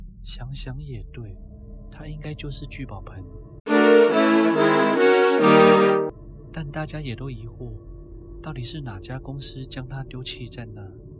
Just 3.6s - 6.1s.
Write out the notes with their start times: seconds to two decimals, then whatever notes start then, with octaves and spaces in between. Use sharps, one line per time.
3.68 A3 D4 F#4 A#4
4.12 E3 A3 C#4 E4
4.55 D#3 G#3 C4 E4
4.97 C#4 F#4 A#4
5.41 D#3 G3 A#3 D#4 G4